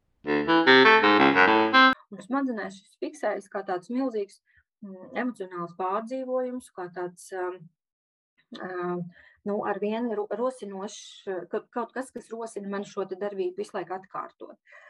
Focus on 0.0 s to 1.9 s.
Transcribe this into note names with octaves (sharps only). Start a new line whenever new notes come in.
D2
E3
C3
A3
G#2
C#2
F#2
A2
C4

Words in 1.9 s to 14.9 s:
Un smadzenēs šis fiksējas kā tāds milzīgs mm, emocionāls pārdzīvojums, kā tāds um, um, nu, ar vienu rosinošs, kaut kas, kas rosina man šo darbību visu laiku atkārtot.